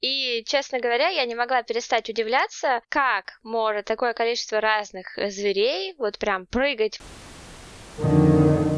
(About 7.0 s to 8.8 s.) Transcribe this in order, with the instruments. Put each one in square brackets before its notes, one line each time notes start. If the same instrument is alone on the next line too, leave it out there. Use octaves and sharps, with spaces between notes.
[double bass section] F2 A2 D3 D#3